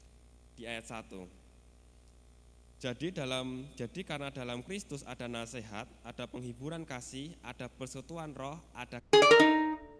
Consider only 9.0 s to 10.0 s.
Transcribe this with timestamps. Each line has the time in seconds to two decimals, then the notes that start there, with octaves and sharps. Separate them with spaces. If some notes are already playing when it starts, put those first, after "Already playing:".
9.13 G#4
9.22 D5
9.31 A#4
9.40 D#4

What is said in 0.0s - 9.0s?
di ayat 1. Jadi dalam jadi karena dalam Kristus ada nasihat, ada penghiburan kasih, ada persekutuan roh, ada